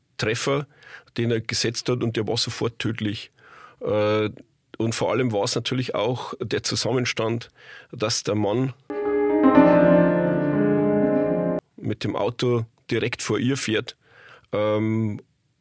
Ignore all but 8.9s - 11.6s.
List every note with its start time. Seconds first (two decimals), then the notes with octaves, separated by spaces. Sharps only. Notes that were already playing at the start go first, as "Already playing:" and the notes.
Already playing: D4 G#4
9.05 G#4
9.30 D#4
9.43 C4
9.55 F3 D4
9.79 F3
10.04 D3
10.28 D3
10.53 G#3
10.77 G#3
11.02 C4
11.26 F3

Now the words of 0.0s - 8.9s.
Treffer, den er gesetzt hat und der war sofort tödlich. Äh, und vor allem war es natürlich auch der Zusammenstand, dass der Mann